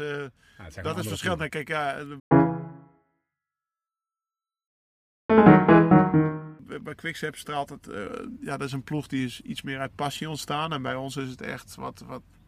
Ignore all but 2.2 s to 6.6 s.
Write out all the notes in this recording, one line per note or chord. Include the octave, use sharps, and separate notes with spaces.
C#3 E3
A3
G#3
D#3 F#3
E3 G#3
D#3 F#3
D#3